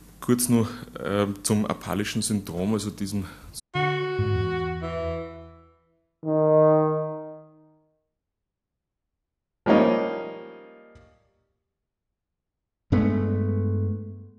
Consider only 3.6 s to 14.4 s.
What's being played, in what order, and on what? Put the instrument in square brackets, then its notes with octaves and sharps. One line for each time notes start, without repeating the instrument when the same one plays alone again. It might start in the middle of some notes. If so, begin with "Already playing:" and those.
[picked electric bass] D3 [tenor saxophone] F#4
[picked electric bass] G#2
E2
[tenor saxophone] E3
[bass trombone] D#3
[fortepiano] F3 G3 A#3 C#4 D#4
[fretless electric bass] G2 G#3 A3 B3